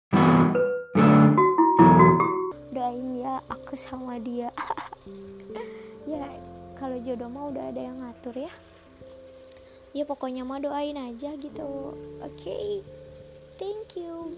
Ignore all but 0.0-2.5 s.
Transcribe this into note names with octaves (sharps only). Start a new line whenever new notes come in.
G2 E3 B3 F#4
B4
F#2 D3 A3 D4
F#4
E4
E2 B2 F#3 E4
F#4
G4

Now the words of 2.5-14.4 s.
Doain ya aku sama dia. Ya kalau jodoh mah udah ada yang ngatur ya. Ya pokoknya mah doain aja gitu. Oke. Okay? thank you.